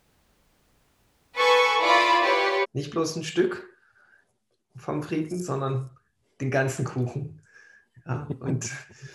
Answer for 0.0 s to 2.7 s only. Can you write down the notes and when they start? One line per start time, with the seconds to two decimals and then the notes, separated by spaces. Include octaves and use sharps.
1.38 A4 B4 G#5 C#6
1.81 E4 F4 D5 B5
2.23 G4 B4 C#5